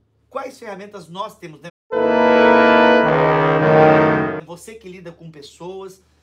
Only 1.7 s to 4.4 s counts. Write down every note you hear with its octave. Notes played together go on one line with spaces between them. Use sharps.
G#1 A#3 D#4 E4 A4 B4
C#2 D#3
C#2 F#2 A2 D#3